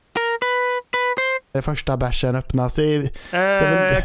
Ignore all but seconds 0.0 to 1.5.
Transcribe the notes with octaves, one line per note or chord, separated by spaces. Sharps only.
A#4
B4
B4
C5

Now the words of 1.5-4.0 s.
det första bärsen öppnas. Det Eh, vill- jag